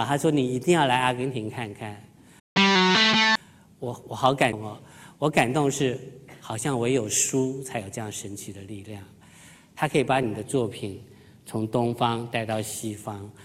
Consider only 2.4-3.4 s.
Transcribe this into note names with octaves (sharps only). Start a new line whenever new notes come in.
G3
F#3
A3
A3